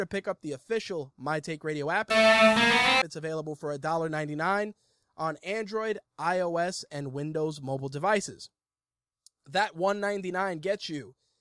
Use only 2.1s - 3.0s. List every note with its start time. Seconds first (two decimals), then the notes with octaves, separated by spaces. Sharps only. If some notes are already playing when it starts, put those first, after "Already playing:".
Already playing: A3
2.56 A#3
2.71 B3
2.85 C4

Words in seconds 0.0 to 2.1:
to pick up the official My Take Radio app.